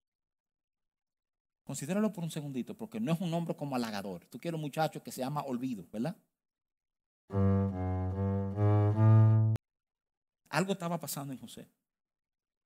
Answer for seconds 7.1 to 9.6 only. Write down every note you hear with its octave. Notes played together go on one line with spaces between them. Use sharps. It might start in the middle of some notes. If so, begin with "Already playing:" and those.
G2
F#2
G2
G#2
A2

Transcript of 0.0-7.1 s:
Considéralo por un segundito, porque no es un nombre como halagador. Tú quieres un muchacho que se llama olvido, ¿verdad?